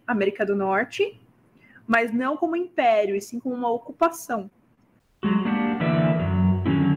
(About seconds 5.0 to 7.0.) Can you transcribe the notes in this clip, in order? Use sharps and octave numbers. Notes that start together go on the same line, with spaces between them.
F#3 G#3 F#4
A#3 D4 G4 F#5
D3 E3 A#3 B4 D5 E5
F#2 F#3
D3 D#3 F#3 G3 C#4 E4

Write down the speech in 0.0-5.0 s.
a América do Norte, mas não como império, e sim como uma ocupação.